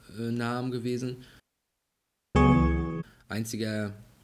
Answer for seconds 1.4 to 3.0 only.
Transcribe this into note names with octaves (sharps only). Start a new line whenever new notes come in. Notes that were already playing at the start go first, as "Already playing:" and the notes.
C#2 F#3 B3 G#4 G#5 C#6
E3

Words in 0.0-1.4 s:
äh, Namen gewesen.